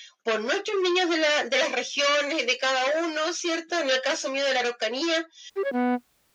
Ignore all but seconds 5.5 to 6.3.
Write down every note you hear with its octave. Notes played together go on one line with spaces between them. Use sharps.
G4
C#5
B3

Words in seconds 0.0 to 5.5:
por nuestros niños de, la- de las regiones, de cada uno, ¿cierto? En el caso mío de la Araucanía,